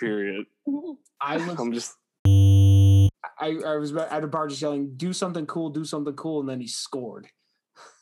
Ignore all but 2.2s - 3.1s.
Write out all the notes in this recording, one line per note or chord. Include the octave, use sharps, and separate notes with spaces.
G2